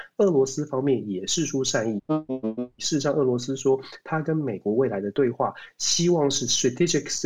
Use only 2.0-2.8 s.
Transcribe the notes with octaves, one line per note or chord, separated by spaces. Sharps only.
D#3
C3
A2
B2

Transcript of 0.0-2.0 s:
俄罗斯方面也释出善意。